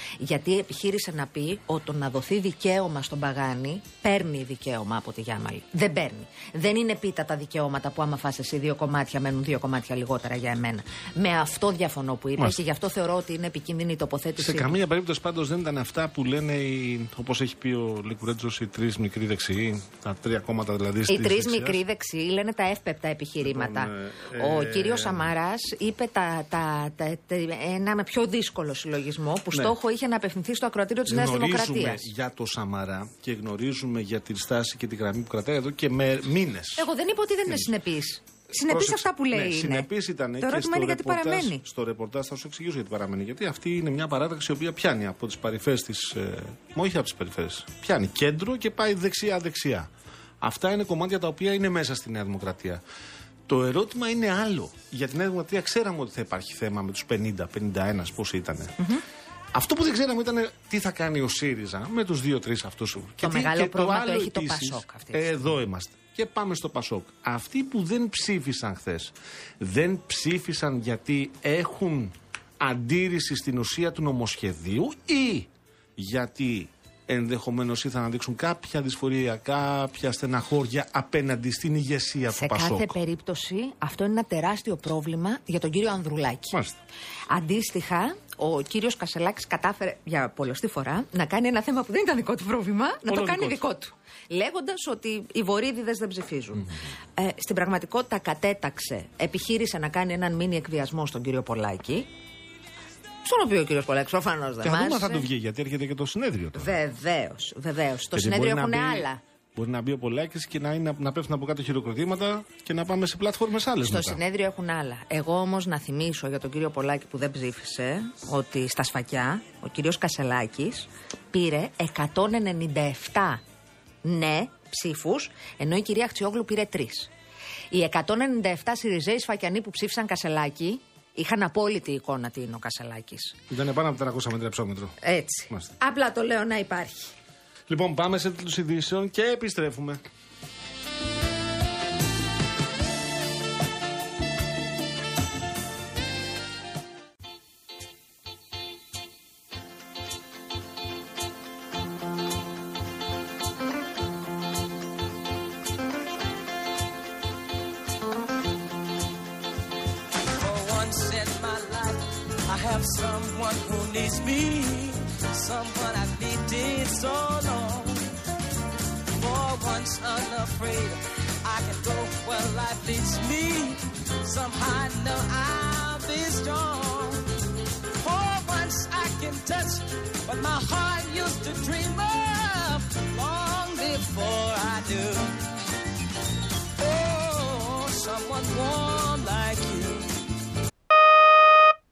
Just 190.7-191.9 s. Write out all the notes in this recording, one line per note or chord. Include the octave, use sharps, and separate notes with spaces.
D#5